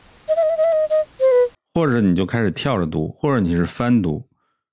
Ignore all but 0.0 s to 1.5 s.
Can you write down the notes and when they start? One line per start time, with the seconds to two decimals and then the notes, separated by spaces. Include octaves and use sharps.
0.29 D#5
0.36 E5
0.43 D#5
0.50 E5
0.57 D#5
0.64 E5
0.72 D#5
0.90 D#5
1.20 C5
1.32 B4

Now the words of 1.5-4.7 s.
或者你就开始跳着读，或者你是翻读。